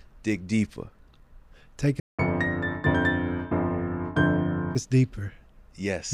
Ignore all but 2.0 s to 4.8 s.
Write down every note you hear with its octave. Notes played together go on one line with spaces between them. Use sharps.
G1 F2 D3 F3 C#7
A#6
A6
G1 F2 D3 F3 A6
G6
A6
G1 F2 D3 F3
G1 F2 D3 F3 G6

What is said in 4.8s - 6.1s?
us deeper Yes.